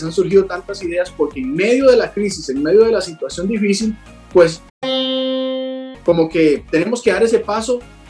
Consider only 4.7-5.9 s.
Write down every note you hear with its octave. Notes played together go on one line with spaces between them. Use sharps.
C4